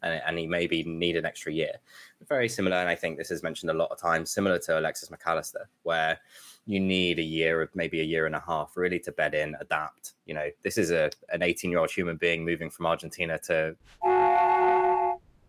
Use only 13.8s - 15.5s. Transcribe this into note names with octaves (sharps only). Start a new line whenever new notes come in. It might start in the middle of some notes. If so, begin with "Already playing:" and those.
F#4 F5 G#5 A5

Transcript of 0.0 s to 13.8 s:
and, and he maybe need an extra year. Very similar, and I think this is mentioned a lot of times, similar to Alexis Mac Allister, where you need a year of maybe a year and a half really to bed in, adapt. You know, this is a an 18 year old human being moving from Argentina to